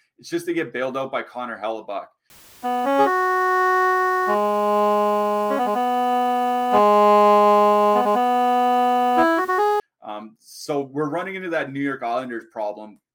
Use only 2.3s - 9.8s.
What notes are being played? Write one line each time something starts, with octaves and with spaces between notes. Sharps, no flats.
B3
C#4
G#4
F#4
G#3
C#4
B3
G#3
B3
G#3
B3
G#3
B3
E4
F#4
F#4
G#4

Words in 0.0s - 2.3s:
It's just they get bailed out by Connor Hellebuyck.